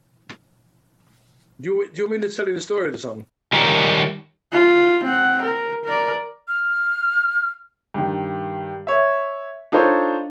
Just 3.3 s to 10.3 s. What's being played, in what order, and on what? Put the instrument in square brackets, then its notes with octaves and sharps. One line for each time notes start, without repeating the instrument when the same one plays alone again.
[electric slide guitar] D#3 G3 G4 A#4 C#5 D5
[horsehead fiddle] F4
C4 F#5
A#4
A#4 D5
[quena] F6
[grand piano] G2 D#3
C#5 E5
D4 D#4 F4 A4 C5 C#5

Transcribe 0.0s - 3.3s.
do, you, do you want me to tell you the story of the song?